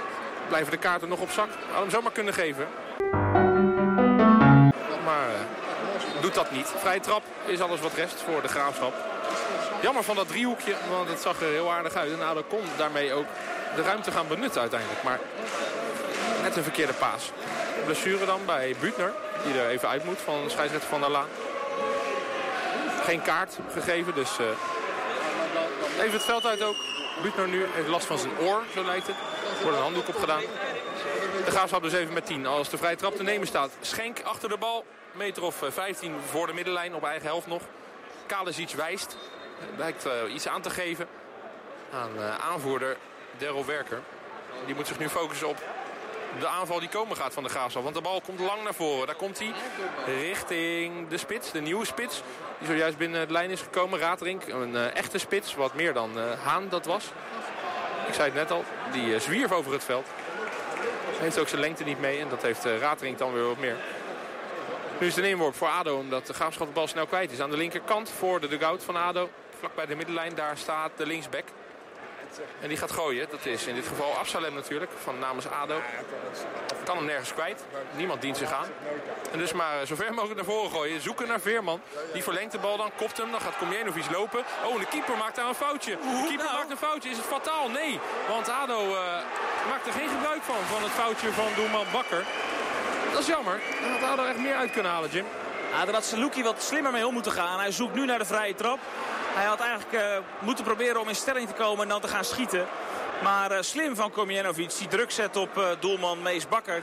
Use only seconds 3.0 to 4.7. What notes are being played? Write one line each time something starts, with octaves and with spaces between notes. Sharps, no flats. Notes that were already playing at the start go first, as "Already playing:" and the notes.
Already playing: G4
G1
G3 F#4
G3
G3
B3
A3
C#3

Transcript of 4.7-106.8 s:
Maar uh, doet dat niet. Vrije trap is alles wat rest voor de Graafschap. Jammer van dat driehoekje, want het zag er heel aardig uit. En Ado kon daarmee ook de ruimte gaan benutten uiteindelijk. Maar net een verkeerde paas. Blessure dan bij Butner, die er even uit moet van scheidsrechter van der Laan. Geen kaart gegeven, dus uh, Even het veld uit ook. Butner nu heeft last van zijn oor, zo lijkt het. Er wordt een handdoek opgedaan. De Graafschap dus even met 10. Als de vrije trap te nemen staat. Schenk achter de bal. Meter of 15 voor de middenlijn op eigen helft nog. iets wijst. Lijkt uh, iets aan te geven aan uh, aanvoerder Daryl Werker. Die moet zich nu focussen op de aanval die komen gaat van de Graafschap. Want de bal komt lang naar voren. Daar komt hij richting de spits, de nieuwe spits. Die zojuist binnen de lijn is gekomen. Raterink, een uh, echte spits. Wat meer dan uh, Haan dat was. Ik zei het net al, die uh, zwierf over het veld. Heeft ook zijn lengte niet mee. En dat heeft Raterink dan weer wat meer. Nu is het een voor ADO. Omdat de Graafschap de bal snel kwijt is. Aan de linkerkant voor de dugout van ADO. Vlak bij de middenlijn. Daar staat de linksback. En die gaat gooien. Dat is in dit geval Absalem natuurlijk, van namens ADO. Kan hem nergens kwijt. Niemand dient zich aan. En dus maar zo ver mogelijk naar voren gooien. Zoeken naar Veerman. Die verlengt de bal dan, kopt hem. Dan gaat Komjenovic lopen. Oh, en de keeper maakt daar een foutje. De keeper nou? maakt een foutje. Is het fataal? Nee. Want ADO uh, maakt er geen gebruik van. Van het foutje van doelman Bakker. Dat is jammer. Daar had ADO echt meer uit kunnen halen, Jim. Ja, daar had Saluki wat slimmer mee om moeten gaan. Hij zoekt nu naar de vrije trap. Hij had eigenlijk uh, moeten proberen om in stelling te komen en dan te gaan schieten. Maar uh, slim van Komjenovic, die druk zet op uh, doelman Mees Bakker.